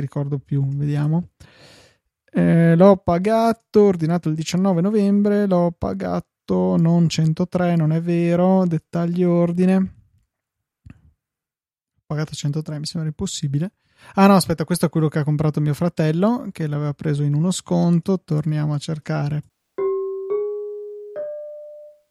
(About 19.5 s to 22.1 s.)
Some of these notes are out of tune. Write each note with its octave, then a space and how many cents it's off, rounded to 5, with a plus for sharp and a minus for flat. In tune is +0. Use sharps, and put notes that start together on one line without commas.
G4 -25
G#4 -5
D5 +25